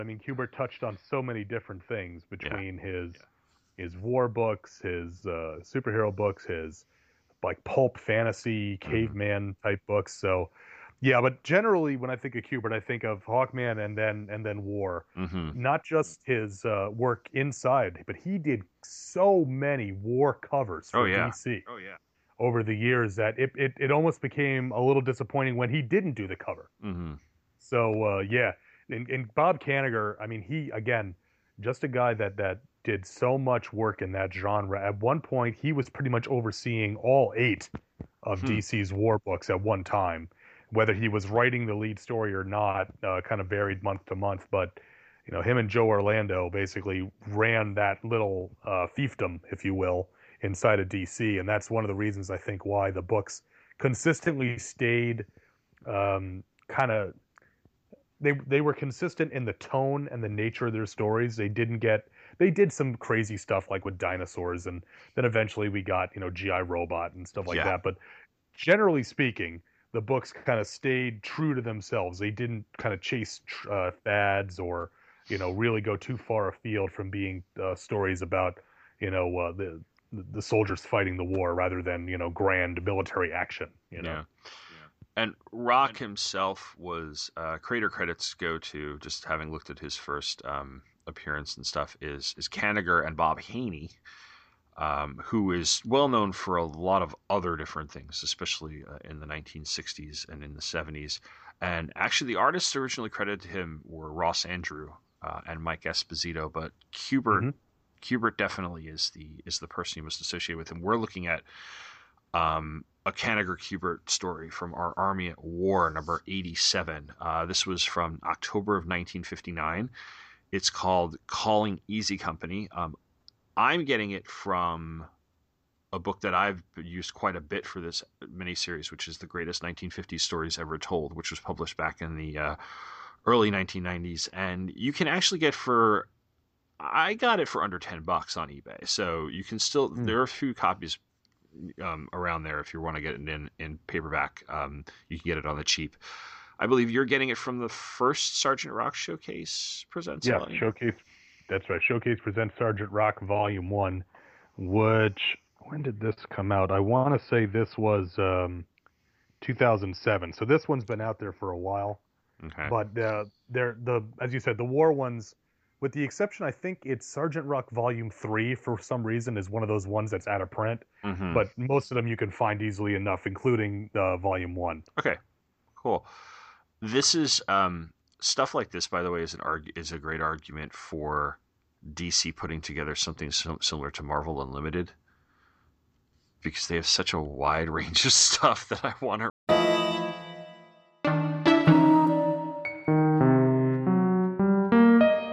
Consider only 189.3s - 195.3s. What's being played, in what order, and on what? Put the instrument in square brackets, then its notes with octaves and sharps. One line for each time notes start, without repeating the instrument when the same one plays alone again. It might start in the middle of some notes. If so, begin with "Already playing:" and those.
[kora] E3 F3 A3 [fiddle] E4 [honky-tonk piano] D#5
[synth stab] D#3 D4
D4 E4 E5
[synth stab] D#3 E3 C#4 [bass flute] D#4
[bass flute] D5
[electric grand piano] C#7
D#3
C3
F#3
G3
A#3
D#5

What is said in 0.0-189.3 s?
I mean, Kubert touched on so many different things between his his war books, his uh, superhero books, his like pulp fantasy caveman type books. So, yeah, but generally, when I think of Kubert, I think of Hawkman and then and then war. hmm Not just his uh, work inside, but he did so many war covers for Oh, yeah. DC Oh yeah. over the years that it, it it almost became a little disappointing when he didn't do the cover. hmm So uh, yeah, and, and Bob Kanigher, I mean, he again, just a guy that that did so much work in that genre. At one point, he was pretty much overseeing all eight of Hmm. DC's war books at one time. Whether he was writing the lead story or not, uh, kind of varied month to month. But you know, him and Joe Orlando basically ran that little uh, fiefdom, if you will, inside of DC, and that's one of the reasons I think why the books consistently stayed um, kind of they they were consistent in the tone and the nature of their stories. They didn't get they did some crazy stuff like with dinosaurs, and then eventually we got you know GI Robot and stuff like Yeah. that. But generally speaking, the books kind of stayed true to themselves. They didn't kind of chase uh, fads or you know really go too far afield from being uh, stories about you know uh, the the soldiers fighting the war rather than you know grand military action. You know. Yeah. And Rock himself was uh, creator credits go to just having looked at his first um, appearance and stuff is is Kanigher and Bob Haney, um, who is well known for a lot of other different things, especially uh, in the 1960s and in the 70s. And actually, the artists originally credited to him were Ross Andru uh, and Mike Esposito, but Kubert Mhm. Kubert definitely is the is the person you must associate with him. We're looking at um, a Kanigher Kubert story from our Army at War, number 87. Uh, this was from October of 1959. It's called Calling Easy Company. Um, I'm getting it from a book that I've used quite a bit for this miniseries, which is The Greatest 1950s Stories Ever Told, which was published back in the uh, early 1990s. And you can actually get for I got it for under 10 bucks on eBay. So you can still, Hmm. there are a few copies um, around there if you want to get it in, in paperback. Um, you can get it on the cheap. I believe you're getting it from the first Sergeant Rock Showcase presents. Yeah, volume. Showcase. That's right. Showcase presents Sergeant Rock Volume One, which when did this come out? I want to say this was um, 2007. So this one's been out there for a while. Okay. But uh, they're the as you said, the war ones, with the exception, I think it's Sergeant Rock Volume Three for some reason is one of those ones that's out of print. Mhm. But most of them you can find easily enough, including uh, Volume One. Okay, cool. This is um, stuff like this. By the way, is an arg- is a great argument for DC putting together something sim- similar to Marvel Unlimited because they have such a wide range of stuff that I want to.